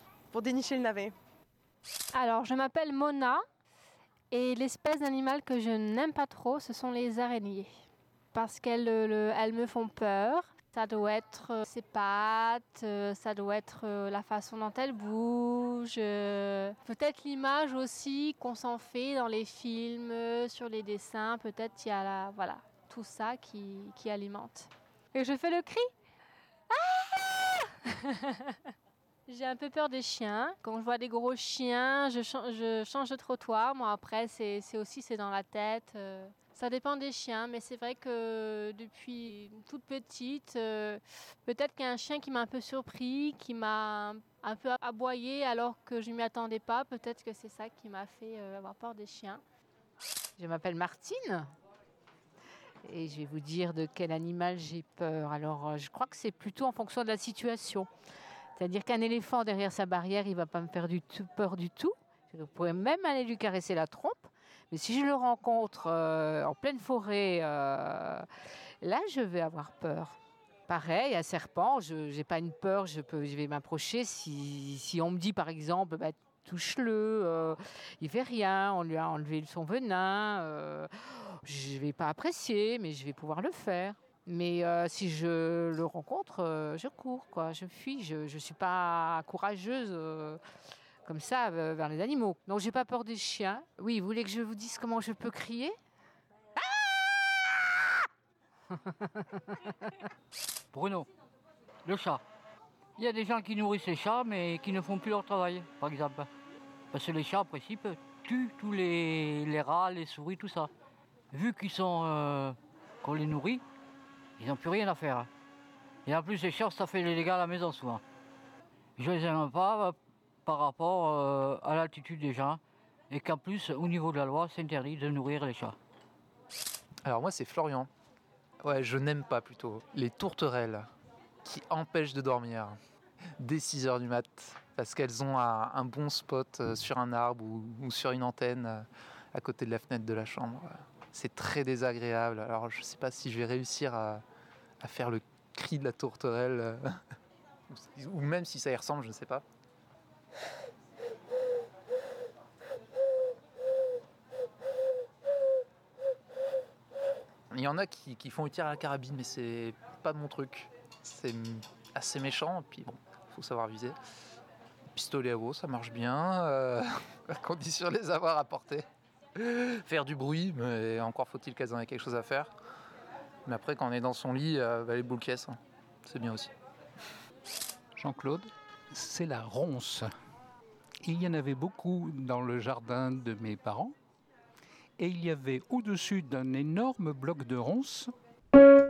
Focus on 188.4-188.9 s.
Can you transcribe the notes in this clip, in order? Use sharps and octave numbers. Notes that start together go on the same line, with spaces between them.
C#4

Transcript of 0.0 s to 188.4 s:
pour dénicher le navet. Alors, je m'appelle Mona et l'espèce d'animal que je n'aime pas trop, ce sont les araignées. Parce qu'elles le- elles me font peur. Ça doit être euh, ses pattes, euh, ça doit être euh, la façon dont elles bougent, euh, peut-être l'image aussi qu'on s'en fait dans les films, sur les dessins, peut-être il y a la, voilà, tout ça qui, qui alimente. Et je fais le cri. Ah J'ai un peu peur des chiens. Quand je vois des gros chiens, je, chan- je change de trottoir. Moi, après, c'est c'est aussi c'est dans la tête. Ça dépend des chiens, mais c'est vrai que depuis toute petite, euh, peut-être qu'il y a un chien qui m'a un peu surpris, qui m'a un peu aboyé alors que je ne m'y attendais pas. Peut-être que c'est ça qui m'a fait euh, avoir peur des chiens. Je m'appelle Martine et je vais vous dire de quel animal j'ai peur. Alors, euh, je crois que c'est plutôt en fonction de la situation. C'est-à-dire qu'un éléphant derrière sa barrière, il va pas me faire peur du tout. Je pourrais même aller lui caresser la trompe. Mais si je le rencontre euh, en pleine forêt, euh, là, je vais avoir peur. Pareil, un serpent, je n'ai pas une peur, je, peux, je vais m'approcher. Si, on me dit, par exemple, bah, touche-le, euh, il fait rien, on lui a enlevé son venin, euh, je ne vais pas apprécier, mais je vais pouvoir le faire. Mais si je le rencontre, je cours, quoi, je fuis, je ne suis pas courageuse. Comme ça, euh, vers les animaux. Donc j'ai pas peur des chiens. Oui, vous voulez que je vous dise comment je peux crier? Bruno, le chat. Il y a des gens qui nourrissent les chats mais qui ne font plus leur travail, par exemple. Parce que les chats, en principe, tuent tous les, rats, les souris, tout ça. Vu qu'ils sont. euh, qu'on les nourrit, ils n'ont plus rien à faire. Et en plus, les chats, ça fait les dégâts à la maison souvent. Je les aime pas par rapport euh, à l'altitude des gens. Et qu'en plus, au niveau de la loi, c'est interdit de nourrir les chats. Alors moi c'est Florian. Ouais, je n'aime pas plutôt les tourterelles qui empêchent de dormir dès 6 heures du mat parce qu'elles ont un, bon spot euh, sur un arbre ou, sur une antenne euh, à côté de la fenêtre de la chambre. C'est très désagréable. Alors je sais pas si je vais réussir à, à faire le cri de la tourterelle ou même si ça y ressemble, je ne sais pas. Il y en a qui, font tir à la carabine, mais c'est pas mon truc. C'est assez méchant, et puis bon, faut savoir viser. Pistolet à eau, ça marche bien, euh, à condition de les avoir à portée. Faire du bruit, mais encore faut-il qu'elles en aient quelque chose à faire. Mais après, quand on est dans son lit, euh, bah, les boules caisses, hein, c'est bien aussi. Jean-Claude, c'est la ronce. Il y en avait beaucoup dans le jardin de mes parents. Et il y avait au-dessus d'un énorme bloc de ronces